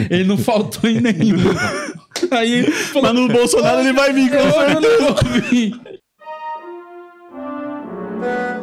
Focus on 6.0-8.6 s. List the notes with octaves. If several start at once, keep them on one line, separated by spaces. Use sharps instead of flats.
D#5 A#5
F4
C4 D4 E5
A#1 F#3 A3
B3 B4